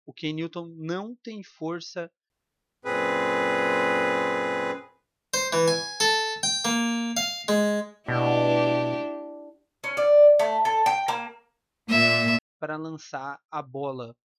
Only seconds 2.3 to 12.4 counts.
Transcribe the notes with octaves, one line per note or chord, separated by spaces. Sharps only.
F#2 A#2 C4 G#4 B4
C5
E3
G#5
A4
G5
A#3
F5
G#3
B2 D4 E4 G4
C#4
D5
A3
A4
G5
A#3
A#2 E5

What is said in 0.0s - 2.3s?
O Ken Newton não tem força